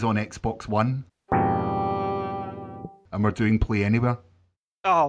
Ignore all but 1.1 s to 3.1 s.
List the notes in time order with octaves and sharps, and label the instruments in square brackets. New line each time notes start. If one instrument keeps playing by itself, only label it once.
[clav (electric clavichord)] F2 G#2 B2 [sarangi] G3 [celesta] G5